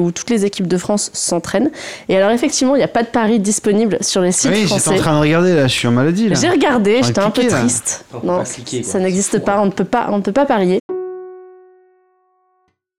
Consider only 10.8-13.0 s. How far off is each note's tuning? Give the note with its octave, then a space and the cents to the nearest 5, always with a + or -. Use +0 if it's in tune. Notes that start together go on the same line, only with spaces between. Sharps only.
F#4 -5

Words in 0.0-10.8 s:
où toutes les équipes de France s'entraînent. Et alors effectivement, il n'y a pas de paris disponible sur les sites oui, j'étais en français. train de regarder là, je suis en maladie là. J'ai regardé, j'étais un peu là. triste. Non, cliquer, ça n'existe pas, on ne peut pas, on ne peut pas parier.